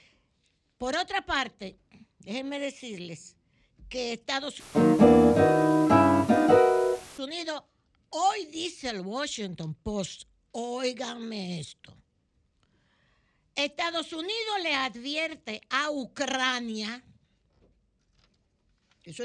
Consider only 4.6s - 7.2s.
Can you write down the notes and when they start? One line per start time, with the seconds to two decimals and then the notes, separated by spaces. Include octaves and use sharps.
4.75 D#3 F#3 A#3 D#4 F4
4.99 E2 E3 A#3 B3 D4 D5
5.35 D#3 D#4 E4 F#4 B4
5.89 G2 C#3 E4 G4 E5 G#5
6.28 B3 D4 D#4 F4 G4
6.48 F#4 A#4 B4 D#5 E5 F#5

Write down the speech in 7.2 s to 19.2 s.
Unidos, hoy dice el Washington Post, óiganme esto, Estados Unidos le advierte a Ucrania, eso